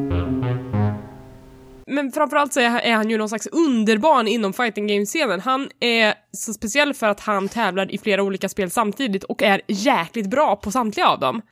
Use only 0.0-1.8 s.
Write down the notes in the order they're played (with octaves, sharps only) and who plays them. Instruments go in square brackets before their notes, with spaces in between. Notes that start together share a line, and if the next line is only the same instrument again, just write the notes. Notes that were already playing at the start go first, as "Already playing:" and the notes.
Already playing: [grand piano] C#3
[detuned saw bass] F2
[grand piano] C3
[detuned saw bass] B2
G#2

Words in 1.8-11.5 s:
Men framförallt så är han ju någon slags underbarn inom fighting game-scenen. Han är så speciell för att han tävlar i flera olika spel samtidigt och är jäkligt bra på samtliga av dem.